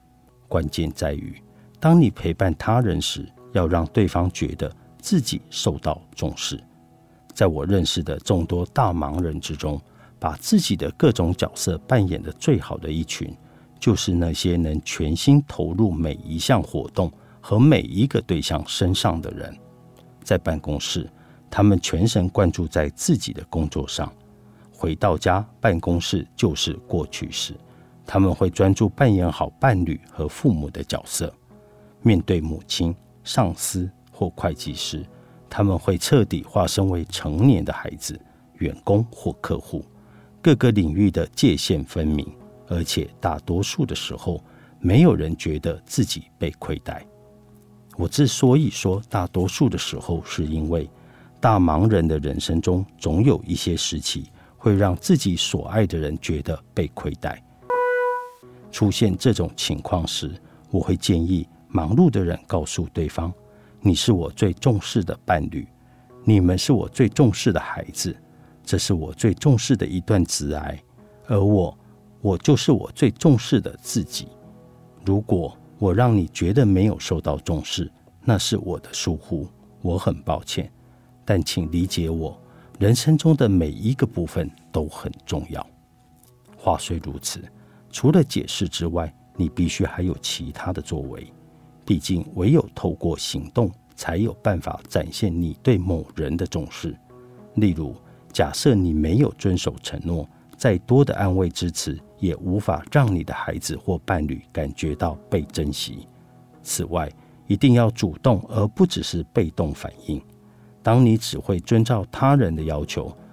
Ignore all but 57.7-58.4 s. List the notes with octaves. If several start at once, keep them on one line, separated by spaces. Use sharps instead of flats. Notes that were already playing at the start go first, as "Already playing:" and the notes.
Already playing: B4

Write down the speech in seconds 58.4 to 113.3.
出现这种情况时，我会建议忙碌的人告诉对方。你是我最重视的伴侣，你们是我最重视的孩子，这是我最重视的一段挚爱，而我，我就是我最重视的自己。如果我让你觉得没有受到重视，那是我的疏忽，我很抱歉。但请理解我，人生中的每一个部分都很重要。话虽如此，除了解释之外，你必须还有其他的作为。毕竟，唯有透过行动，才有办法展现你对某人的重视。例如，假设你没有遵守承诺，再多的安慰支持也无法让你的孩子或伴侣感觉到被珍惜。此外，一定要主动，而不只是被动反应。当你只会遵照他人的要求，